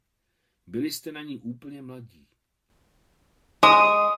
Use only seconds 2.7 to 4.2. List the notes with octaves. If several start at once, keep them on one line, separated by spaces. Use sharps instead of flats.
G#3 D#6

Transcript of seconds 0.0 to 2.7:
Byli jste na ní úplně mladí.